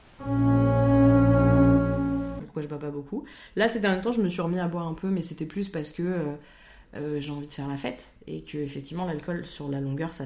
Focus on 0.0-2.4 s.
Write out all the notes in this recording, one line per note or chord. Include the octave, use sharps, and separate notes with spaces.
A#1 C#4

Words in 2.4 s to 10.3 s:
pourquoi je bois pas beaucoup. Là, ces derniers temps, je me suis remis à boire un peu, mais c'était plus parce que euh, euh, j'ai envie de faire la fête et que effectivement l'alcool sur la longueur, ça